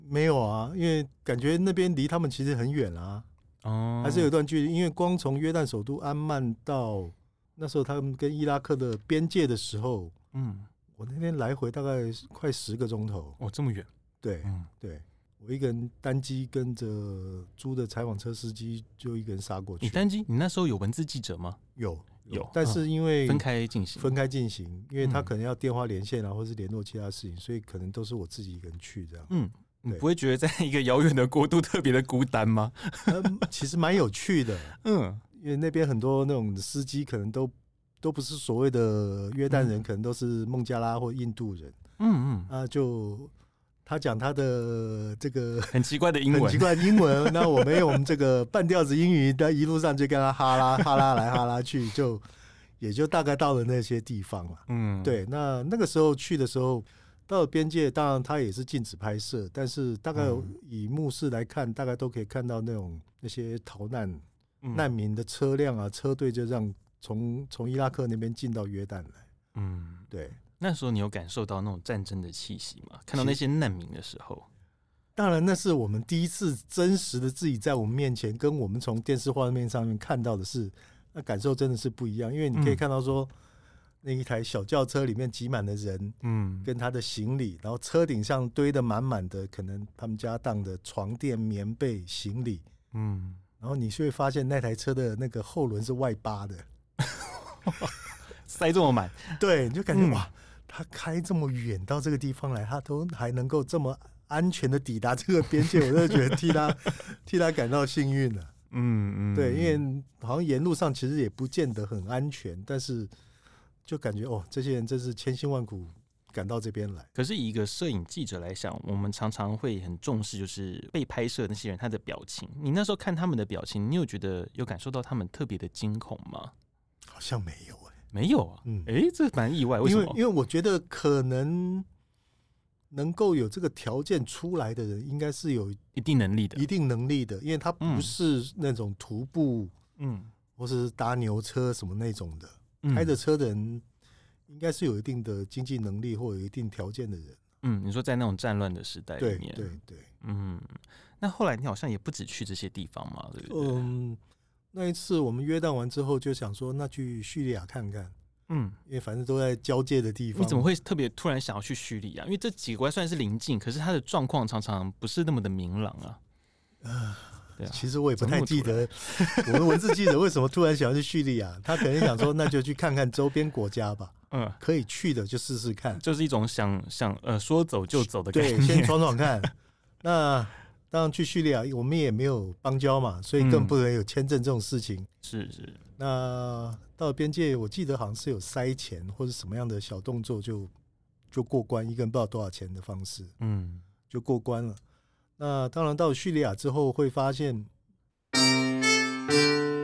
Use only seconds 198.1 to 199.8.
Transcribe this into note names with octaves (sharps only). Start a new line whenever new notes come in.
C3 A#4
A4
D3 G4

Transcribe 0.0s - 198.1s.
没有啊，因为感觉那边离他们其实很远啊。哦，还是有段距离。因为光从约旦首都安曼到那时候他们跟伊拉克的边界的时候，嗯，我那天来回大概快十个钟头。哦，这么远？对，嗯，对。我一个人单机跟着租的采访车司机，就一个人杀过去。你单机？你那时候有文字记者吗？有有，但是因为分开进行，分开进行，因为他可能要电话连线啊，或是联络其他事情，所以可能都是我自己一个人去这样。嗯，你不会觉得在一个遥远的国度特别的孤单吗？嗯，其实蛮有趣的。嗯，因为那边很多那种司机可能都都不是所谓的约旦人，嗯、可能都是孟加拉或印度人。嗯嗯，啊就。他讲他的这个很奇怪的英文，很奇怪的英文。那我们用这个半吊子英语，在一路上就跟他哈拉哈拉来哈拉去，就也就大概到了那些地方了。嗯，对。那那个时候去的时候，到了边界，当然他也是禁止拍摄，但是大概以目视来看，大概都可以看到那种那些逃难难民的车辆啊，车队就这样从从伊拉克那边进到约旦来。嗯，对。那时候你有感受到那种战争的气息吗？看到那些难民的时候，当然那是我们第一次真实的自己在我们面前，跟我们从电视画面上面看到的是，那感受真的是不一样。因为你可以看到说，那一台小轿车里面挤满了人，嗯，跟他的行李，然后车顶上堆的满满的，可能他们家当的床垫、棉被、行李，嗯，然后你就会发现那台车的那个后轮是外八的，塞这么满，对，你就感觉哇。他开这么远到这个地方来，他都还能够这么安全的抵达这个边界，我真的觉得替他替他感到幸运了。嗯嗯，对，因为好像沿路上其实也不见得很安全，但是就感觉哦，这些人真是千辛万苦赶到这边来。可是以一个摄影记者来讲，我们常常会很重视，就是被拍摄那些人他的表情。你那时候看他们的表情，你有觉得有感受到他们特别的惊恐吗？好像没有哎、欸，没有啊。嗯，哎、欸，这蛮意外，为什么？因为因为我觉得可能能够有这个条件出来的人，应该是有一定能力的，一定能力的，因为他不是那种徒步，嗯，或是搭牛车什么那种的，嗯、开着车的人。应该是有一定的经济能力或有一定条件的人。嗯，你说在那种战乱的时代里面，对对对，嗯，那后来你好像也不止去这些地方嘛，对不对？嗯，那一次我们约旦完之后，就想说那去叙利亚看看。嗯，因为反正都在交界的地方。你怎么会特别突然想要去叙利亚？因为这几个国家算是邻近，可是它的状况常常不是那么的明朗啊。啊。其实我也不太记得我们文字记者为什么突然想要去叙利亚， 他可能想说那就去看看周边国家吧。嗯，可以去的就试试看，就是一种想想呃说走就走的感觉。对，先闯闯看。那当然去叙利亚，我们也没有邦交嘛，所以更不能有签证这种事情。是是。那到了边界，我记得好像是有塞钱或者什么样的小动作就就过关，一个人不知道多少钱的方式，嗯，就过关了。那当然，到叙利亚之后会发现，